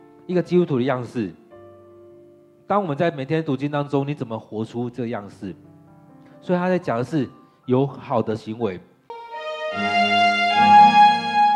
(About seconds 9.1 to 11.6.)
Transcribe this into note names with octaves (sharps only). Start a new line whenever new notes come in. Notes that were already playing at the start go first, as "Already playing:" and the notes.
Already playing: A#4
D#5
G#2 G#3 F5
G#2 F3 A#3 G#5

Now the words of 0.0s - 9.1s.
一个基督徒的样式？当我们在每天读经当中，你怎么活出这个样式？所以他在讲的是有好的行为，